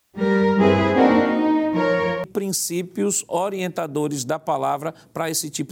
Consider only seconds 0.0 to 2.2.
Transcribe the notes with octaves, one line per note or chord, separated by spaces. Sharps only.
G3 A#4
G2 C4 E4 G#4 B4
A#3 C4 D4 D#4 F#4 A#4
D#4
F3 A#4 C#5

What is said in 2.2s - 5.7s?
princípios orientadores da palavra para esse tipo